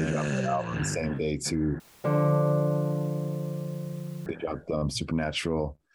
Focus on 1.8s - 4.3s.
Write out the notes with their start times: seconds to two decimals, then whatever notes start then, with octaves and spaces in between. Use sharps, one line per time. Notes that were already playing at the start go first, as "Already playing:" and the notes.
2.04 D3 F3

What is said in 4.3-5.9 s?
They dropped um Supernatural.